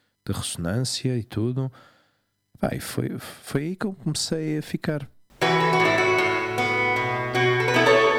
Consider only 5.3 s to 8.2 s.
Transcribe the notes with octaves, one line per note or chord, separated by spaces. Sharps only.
E3 F#4 B4
A4
F#4
A2
E4
F#4
A2
B3
B2
B2 F#4
A4
B4
B3 E4 A4
A4 C#5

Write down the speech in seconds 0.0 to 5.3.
de ressonância e tudo. E foi, foi aí que eu comecei a ficar